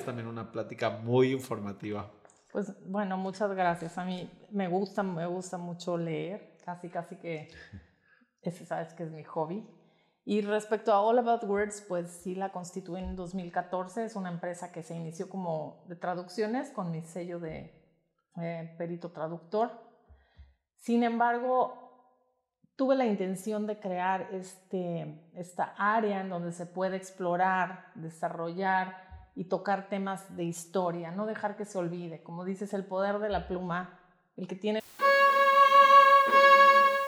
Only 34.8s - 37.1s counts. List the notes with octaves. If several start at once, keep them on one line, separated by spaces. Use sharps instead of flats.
C#5
C#5
C#5